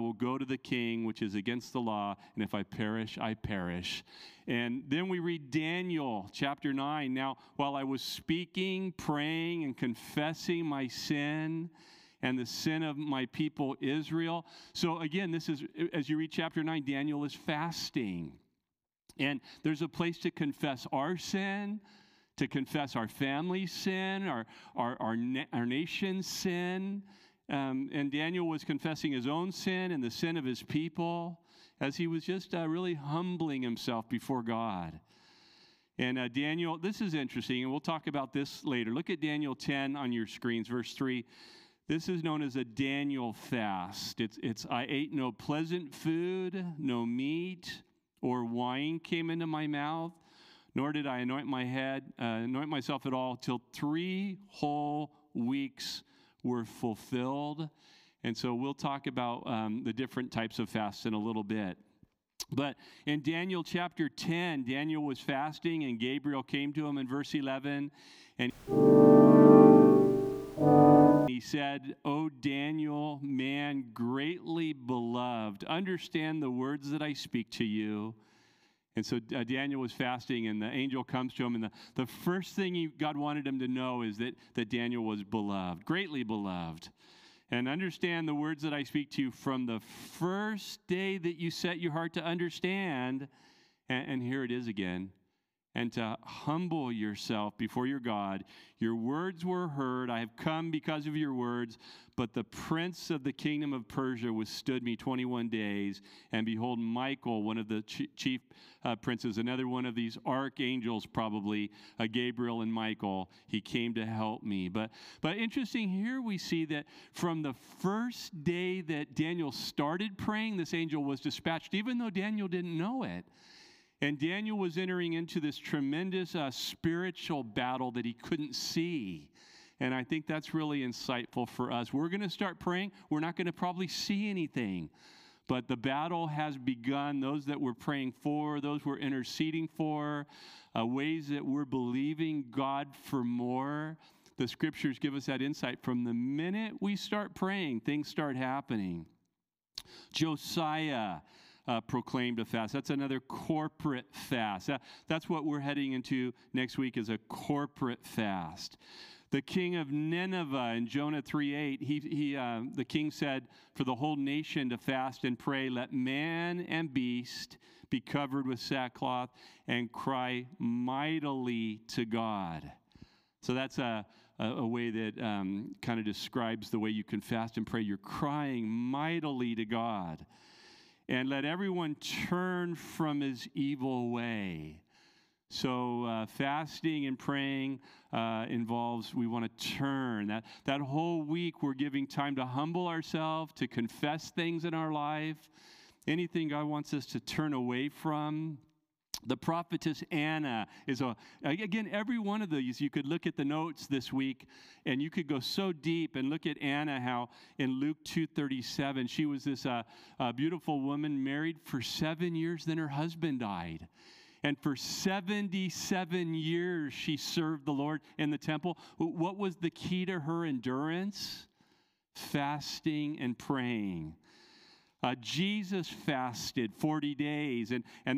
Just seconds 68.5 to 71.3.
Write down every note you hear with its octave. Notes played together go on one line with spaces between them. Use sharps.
B2 D3 G3 A3 D#4 G4
G#1 D3 B3 D4 D#4 D#5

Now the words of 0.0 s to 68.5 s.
will go to the king, which is against the law. And if I perish, I perish. And then we read Daniel chapter 9. Now, while I was speaking, praying, and confessing my sin, and the sin of my people Israel. So, again, this is, as you read chapter 9, Daniel is fasting. And there's a place to confess our sin, to confess our family's sin, our, our, our, na- our nation's sin. Um, and Daniel was confessing his own sin and the sin of his people as he was just uh, really humbling himself before God. And uh, Daniel, this is interesting, and we'll talk about this later. Look at Daniel 10 on your screens, verse 3. This is known as a Daniel fast. It's, it's I ate no pleasant food, no meat or wine came into my mouth nor did I anoint my head, uh, anoint myself at all, till three whole weeks were fulfilled. And so we'll talk about um, the different types of fasts in a little bit. But in Daniel chapter 10, Daniel was fasting, and Gabriel came to him in verse 11, and